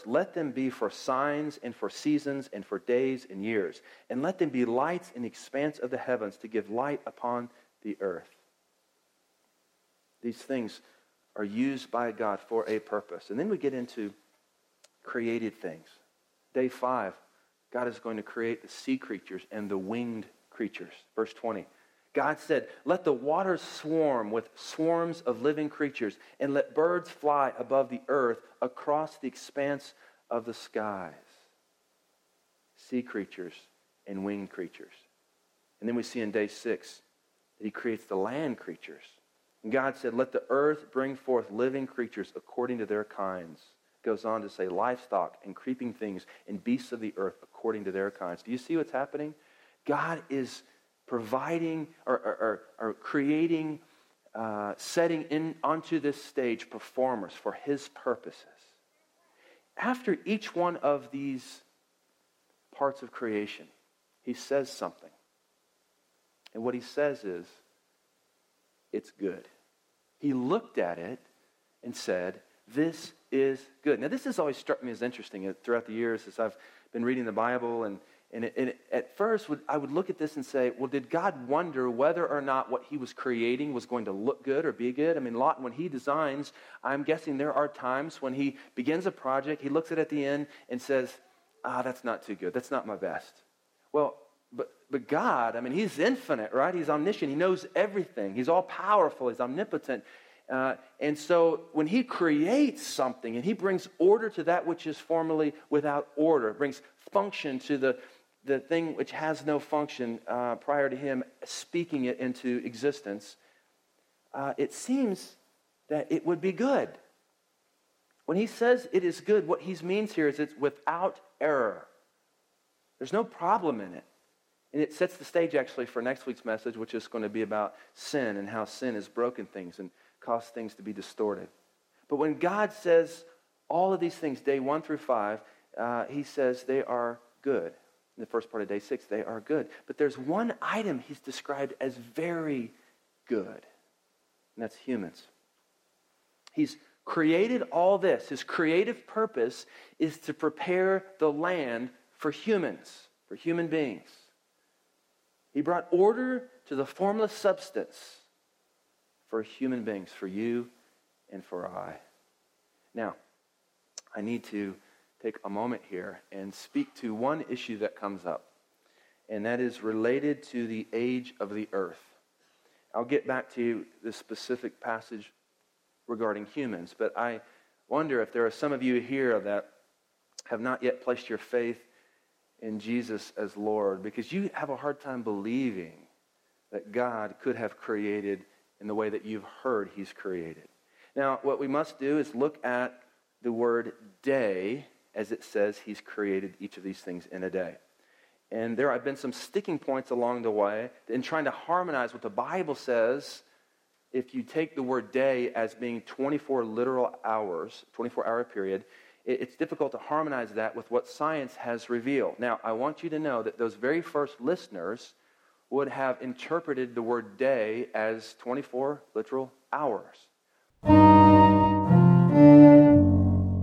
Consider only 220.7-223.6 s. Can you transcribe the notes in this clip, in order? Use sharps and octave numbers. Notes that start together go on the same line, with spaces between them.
G2 D#4
C3 F3
D3 D4
F#1